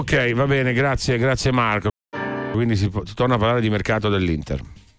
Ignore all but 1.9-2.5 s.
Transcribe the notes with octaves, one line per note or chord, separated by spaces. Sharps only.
D2 C3 G3 D4 A#4 D5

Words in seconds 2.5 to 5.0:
Quindi si, si torna a parlare di mercato dell'Inter.